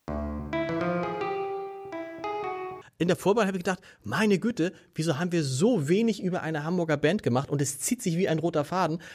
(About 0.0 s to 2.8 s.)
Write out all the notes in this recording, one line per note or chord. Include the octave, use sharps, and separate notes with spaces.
D2
E4
E3
F3
G#4
G4
E4
G#4
F#4